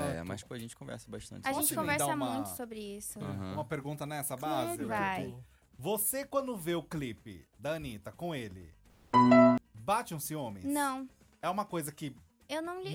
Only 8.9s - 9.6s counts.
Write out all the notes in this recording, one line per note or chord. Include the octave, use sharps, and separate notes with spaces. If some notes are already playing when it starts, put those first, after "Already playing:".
B2 B5
E5